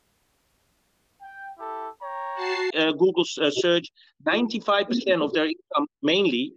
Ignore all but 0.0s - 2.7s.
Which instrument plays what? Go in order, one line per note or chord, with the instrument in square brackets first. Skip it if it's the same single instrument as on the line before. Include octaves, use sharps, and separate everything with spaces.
[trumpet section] G5
E4 G4 A4
C#5 G5 A#5
[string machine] F#4 A5 C7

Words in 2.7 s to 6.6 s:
uh, Google uh, search. Ninety-five percent of their income, mainly,